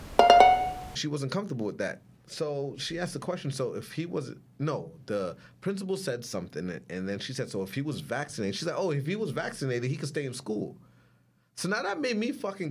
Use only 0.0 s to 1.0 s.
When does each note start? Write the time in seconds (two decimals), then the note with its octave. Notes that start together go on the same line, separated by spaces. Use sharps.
0.19 F5
0.30 F5
0.40 F#5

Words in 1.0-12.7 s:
she wasn't comfortable with that. So she asked the question. So if he was no, the principal said something, and then she said, so if he was vaccinated, she said, oh, if he was vaccinated, he could stay in school. So now that made me fucking